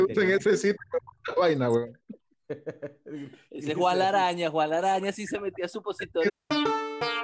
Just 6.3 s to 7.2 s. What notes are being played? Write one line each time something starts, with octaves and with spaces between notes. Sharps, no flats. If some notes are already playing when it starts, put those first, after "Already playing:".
D4
A4
A#3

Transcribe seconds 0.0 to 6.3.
usa en ese sitio vaina, weón. Ese es Juan Araña, Juan Araña sí se metía supositorio